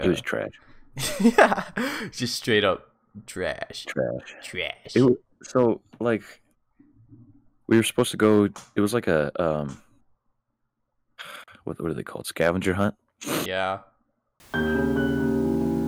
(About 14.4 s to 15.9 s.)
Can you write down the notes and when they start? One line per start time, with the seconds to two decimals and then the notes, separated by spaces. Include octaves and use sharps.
14.54 D#2 G6
14.75 C#3
14.96 C#3 F#6
15.18 D#2
15.38 E3
15.60 E3